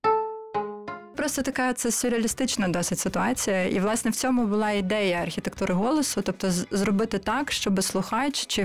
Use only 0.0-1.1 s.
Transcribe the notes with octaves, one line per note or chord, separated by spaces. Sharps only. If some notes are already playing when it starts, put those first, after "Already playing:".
A4
G#3
F4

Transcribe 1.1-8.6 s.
просто така це сюрреалістична досить ситуація. І власне в цьому була ідея архітектури голосу, тобто зробити так, щоб слухач, чи